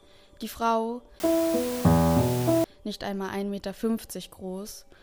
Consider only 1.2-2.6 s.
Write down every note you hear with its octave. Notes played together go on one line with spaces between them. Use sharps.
E4
B3
E2
B2
E4